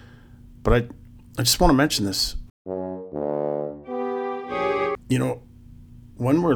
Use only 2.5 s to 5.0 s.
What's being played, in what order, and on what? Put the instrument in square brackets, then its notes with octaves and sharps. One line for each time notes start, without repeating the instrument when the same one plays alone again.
[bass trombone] F#2
D2
[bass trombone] B3 [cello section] G4
[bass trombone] A#1 [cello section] G4 G#4 C#5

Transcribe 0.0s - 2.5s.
But I, I just want to mention this.